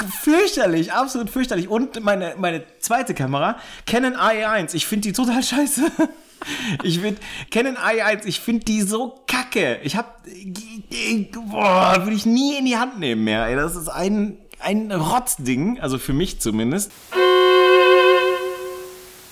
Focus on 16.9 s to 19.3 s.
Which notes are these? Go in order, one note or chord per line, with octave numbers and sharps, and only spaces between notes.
F#4 C5